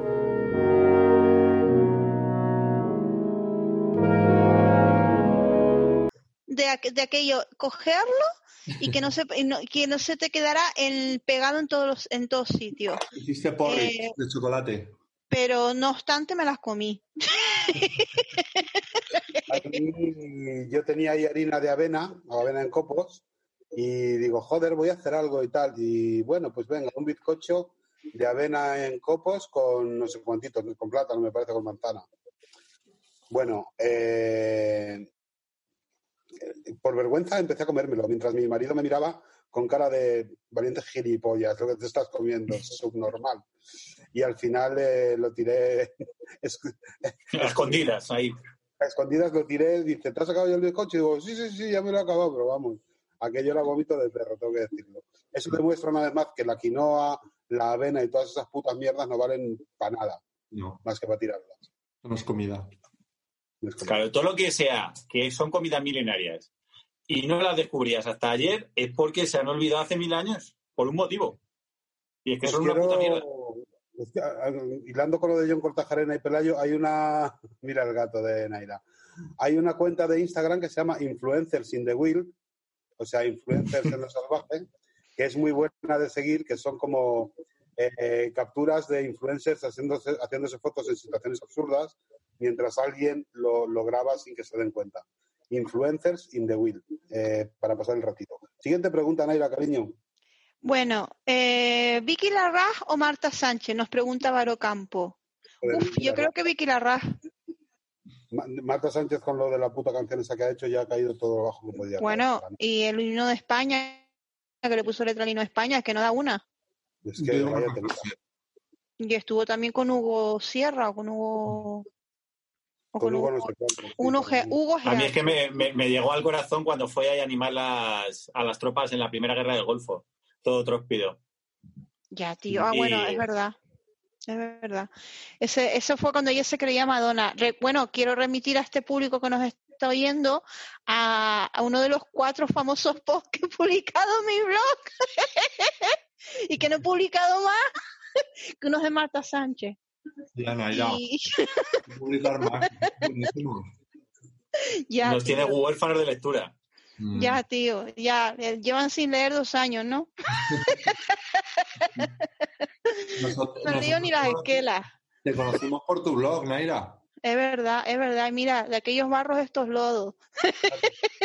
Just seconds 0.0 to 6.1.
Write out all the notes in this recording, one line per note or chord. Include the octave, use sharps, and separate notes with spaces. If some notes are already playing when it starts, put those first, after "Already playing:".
Already playing: C#2 B2 G#3 A#4
F#2 D#3 F#3 A#3
A#4
B2 F#3 A#3 F#4
D#4
D#2 D#3 G#3 E4
G#2 E3 A#3 A#4
F#4
C#4
C#4
C#2 C#3 G#3 B3 C#4
D#4
E4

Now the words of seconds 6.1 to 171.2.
de, aqu- de aquello cogerlo y que no se no- que no se te quedara el pegado en todos los, en todos sitios. Hiciste porridge Eh, de chocolate. Pero no obstante me las comí. Yo tenía ahí harina de avena, o avena en copos, y digo, joder, voy a hacer algo y tal. Y bueno, pues venga, un bizcocho de avena en copos con no sé cuántito, con plátano, me parece, con manzana. Bueno, eh, por vergüenza empecé a comérmelo, mientras mi marido me miraba con cara de valiente gilipollas, lo que te estás comiendo, es subnormal. Y al final eh, lo tiré, A escondidas, ahí. a escondidas lo tiré, dice, ¿te has sacado ya el bizcocho? Y digo, sí, sí, sí, ya me lo he acabado, pero vamos, aquello era vómito de perro, tengo que decirlo. Eso demuestra una vez más que la quinoa, la avena y todas esas putas mierdas no valen para nada, No, más que para tirarlas. no es comida. Claro, todo lo que sea, que son comidas milenarias, y no las descubrías hasta ayer, es porque se han olvidado hace mil años, por un motivo. Y es que Os son una puta mierda. es que, a- a- hilando con lo de John Cortajarena y Pelayo, hay una. Mira el gato de Naira. Hay una cuenta de Instagram que se llama Influencers in the Wild, o sea, influencers en lo salvaje, que es muy buena de seguir, que son como eh, eh, capturas de influencers haciéndose, haciéndose fotos en situaciones absurdas mientras alguien lo, lo graba sin que se den cuenta. Influencers in the Wild, eh, para pasar el ratito. Siguiente pregunta, Naira, cariño. Bueno, eh, ¿Vicky Larraz o Marta Sánchez? Nos pregunta Varo Campo. Joder, Uf, yo creo que Vicky Larraz. Ma- Marta Sánchez con lo de la puta canción esa que ha hecho ya ha caído todo abajo que podía Bueno, caer. y el himno de España, que le puso letra al himno de España, es que no da una. Es que Yo- vaya. Y estuvo también con Hugo Sierra o con Hugo. O Con con Hugo Hugo, no sé cuánto. uno G- Hugo A mí es que me, me- me llegó al corazón cuando fue ahí a animar las, a las tropas en la Primera Guerra del Golfo. Todo tróspido. Ya, tío. Ah, Y- bueno, es verdad. Es verdad. Ese, eso fue cuando ella se creía Madonna. Re- bueno, quiero remitir a este público que nos está oyendo a, a uno de los cuatro famosos posts que he publicado en mi blog y que no he publicado más que unos de Marta Sánchez. Diana, ya. Y Publicar más. Buenísimo. ya, Nos tiene tío, huérfanos de lectura. Mm. ya, tío, ya. eh, Llevan sin leer dos años, ¿no? Nosotros- No leo ni las esquelas. Te conocimos por tu blog, Naira. Es verdad, es verdad. Y mira, de aquellos barros estos lodos.